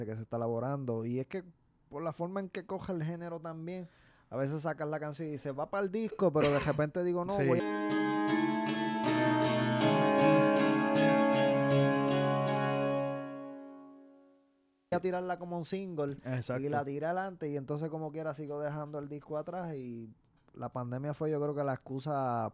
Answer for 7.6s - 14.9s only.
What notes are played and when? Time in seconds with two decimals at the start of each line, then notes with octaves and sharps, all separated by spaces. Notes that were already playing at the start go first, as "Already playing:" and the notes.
Already playing: G#3 D#4 G#4
7.90 G#3 D#4 G#4
8.28 A3 E4 A4
8.66 A3 E4 A4
9.04 B2 A3 D#4 A4
9.42 B2 A3 D#4 A4
9.81 D#3 G#3 C#4
10.18 D#3 G#3 C#4
10.56 D#3 A3 C#4 G#4
10.95 D#3 A3 C#4 G#4
11.32 C#3 G#3 C#4
11.70 C#3 G#3 C#4
12.08 G#3 C#4 F#4 B4
12.46 G#3 C#4 F#4 B4